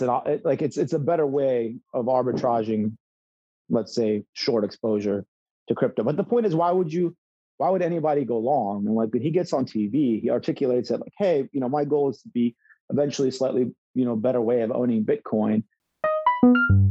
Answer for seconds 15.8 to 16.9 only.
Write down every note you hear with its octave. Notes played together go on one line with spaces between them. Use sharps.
D#5
B5
B3
F6
G2